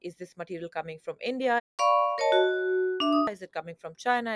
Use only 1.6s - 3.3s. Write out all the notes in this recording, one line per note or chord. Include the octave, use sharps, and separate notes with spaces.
D5 F5 B5 C#6
A#4 C#5 D#5 A5
F#4
D4 E5
D#6